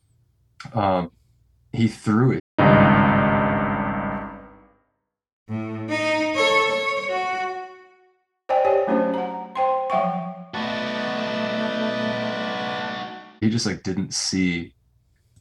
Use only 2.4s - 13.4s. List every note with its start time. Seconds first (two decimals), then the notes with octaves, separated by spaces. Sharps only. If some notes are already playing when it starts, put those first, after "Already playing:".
2.58 G#1 C#2 G2 D#4
5.49 A2
5.89 D#4
6.35 A4 C#5
6.70 C#5
7.10 F#4
8.49 C5 D5 D#5 G5 G#5
8.65 G4 C#5 D5 G#5
8.87 F#3 A3 C#4 D4 F#4 C5
9.14 F#5 A#5
9.56 C5 G5 C6
9.90 F3 F#3 E5 F#5 G5 C#6
10.54 A3 D#4 F#4 B4 D5 A5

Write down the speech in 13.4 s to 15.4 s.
He just like didn't see